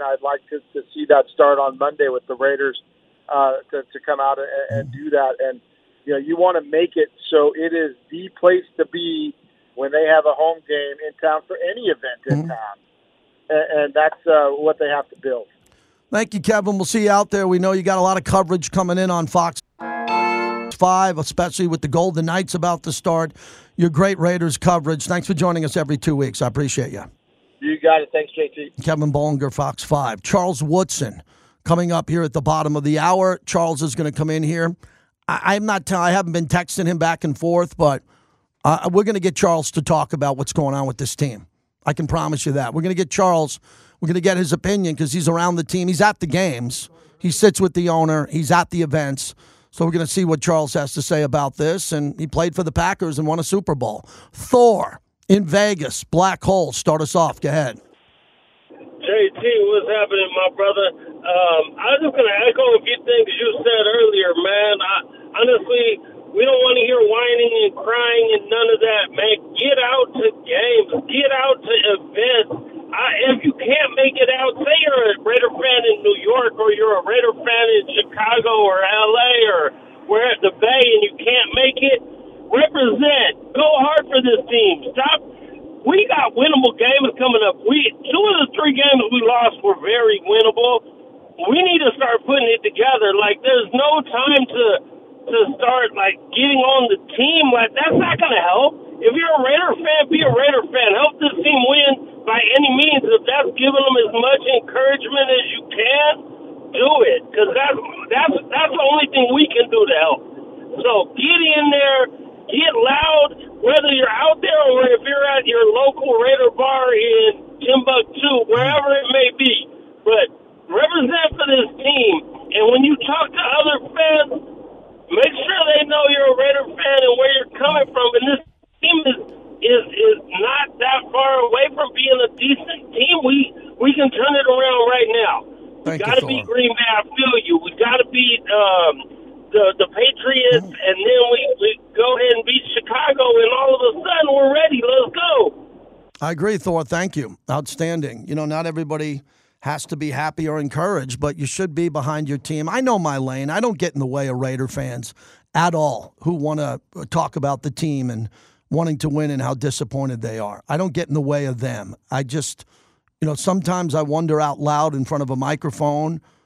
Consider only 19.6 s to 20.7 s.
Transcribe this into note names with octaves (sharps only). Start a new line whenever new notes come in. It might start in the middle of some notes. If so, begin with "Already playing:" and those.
A#3 E4 C5 G#5
G3 F4 A4 A5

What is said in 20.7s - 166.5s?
5, especially with the Golden Knights about to start. Your great Raiders coverage. Thanks for joining us every two weeks. I appreciate you. You got it. Thanks, JT. Kevin Bollinger, Fox 5. Charles Woodson coming up here at the bottom of the hour. Charles is going to come in here. I, am not. T- I haven't been texting him back and forth, but uh, we're going to get Charles to talk about what's going on with this team. I can promise you that. We're going to get Charles. We're going to get his opinion because he's around the team. He's at the games. He sits with the owner. He's at the events. So we're going to see what Charles has to say about this. And he played for the Packers and won a Super Bowl. Thor in Vegas, Black Hole. Start us off. Go ahead. JT, what's happening, my brother? Um, I was just going to echo a few things you said earlier, man. I, honestly, we don't want to hear whining and crying and none of that, man. Get out to games, get out to events I, if you can't make it out, say you're a Raider fan in New York or you're a Raider fan in Chicago or LA or we're at the Bay and you can't make it, represent. Go hard for this team. Stop. We got winnable games coming up. We two of the three games we lost were very winnable. We need to start putting it together. Like there's no time to to start like getting on the team. Like that's not going to help. If you're a Raider fan, be a Raider fan. Help this team win by any means, if that's giving them as much encouragement as you can, do it. Because that's, that's, that's the only thing we can do to help. So get in there, get loud, whether you're out there or if you're at your local Raider bar in Timbuktu, wherever it may be. But represent for this team. And when you talk to other fans, make sure they know you're a Raider fan and where you're coming from. And this team is is is not that far away from being a decent team. We we can turn it around right now. We got to beat Green Bay. I feel you. We got to beat um, the the Patriots, mm. and then we, we go ahead and beat Chicago, and all of a sudden we're ready. Let's go. I agree, Thor. Thank you. Outstanding. You know, not everybody has to be happy or encouraged, but you should be behind your team. I know my lane. I don't get in the way of Raider fans at all who want to talk about the team and wanting to win and how disappointed they are. I don't get in the way of them. I just, you know, sometimes I wonder out loud in front of a microphone.